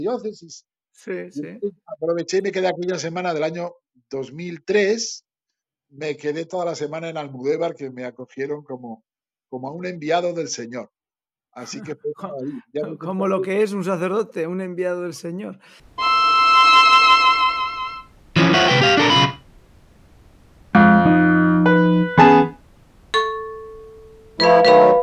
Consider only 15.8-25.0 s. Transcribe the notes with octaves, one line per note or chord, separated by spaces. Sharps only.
C6 E6
E3 F3 C#4
F4 C5 C#5 E5 F#5
C3 E3 B4 G5
G4 F5
D4 A4 A#4
B1 C#3 F4 B5
F2 G#3
F3 D#4 D#5
B4
E3 B3 C#4 G#4 A5
A4 C#6
F3 A3 E4 B4 F5
D#3 F#3 A3 B4 F5 B5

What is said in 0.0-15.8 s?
diócesis. Sí, sí. Aproveché y me quedé aquella semana del año 2003. Me quedé toda la semana en Almudévar, que me acogieron como, como a un enviado del Señor. Así que como lo que es un sacerdote, un enviado del Señor.